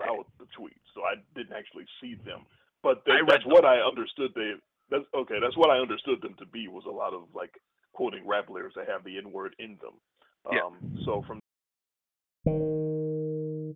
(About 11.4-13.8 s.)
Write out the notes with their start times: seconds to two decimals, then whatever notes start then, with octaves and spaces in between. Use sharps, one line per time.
12.46 D#3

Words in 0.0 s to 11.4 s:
about the tweets, so I didn't actually see them. But they, that's them. what I understood. They that's okay. That's what I understood them to be was a lot of like quoting rap lyrics that have the N word in them. Yeah. Um, so from